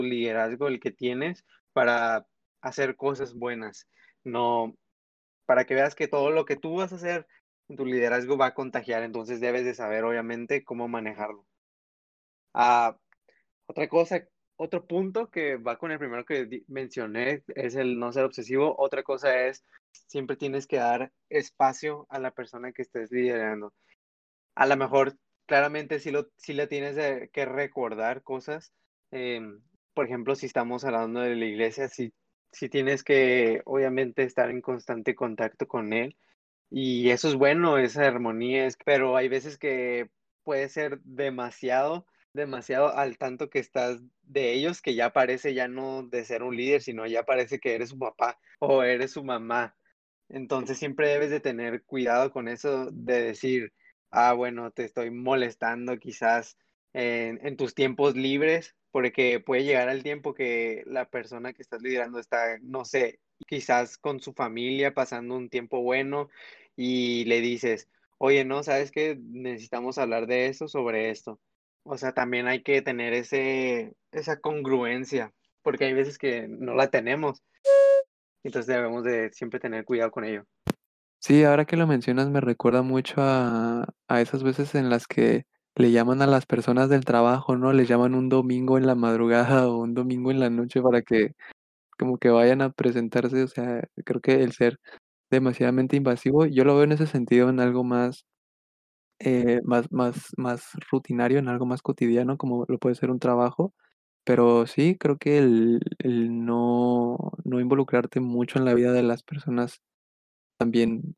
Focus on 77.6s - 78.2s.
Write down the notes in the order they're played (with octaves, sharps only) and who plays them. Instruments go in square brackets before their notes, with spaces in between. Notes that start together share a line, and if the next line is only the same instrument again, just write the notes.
[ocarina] C#5